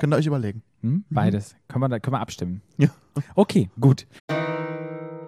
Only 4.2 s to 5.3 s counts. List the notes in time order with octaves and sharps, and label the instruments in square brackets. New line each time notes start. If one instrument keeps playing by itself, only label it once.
[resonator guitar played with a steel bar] D#3 E3 D#4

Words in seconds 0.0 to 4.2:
Könnt ihr euch überlegen. hm, beides. Können wir, da, können wir abstimmen. Ja. Okay, gut.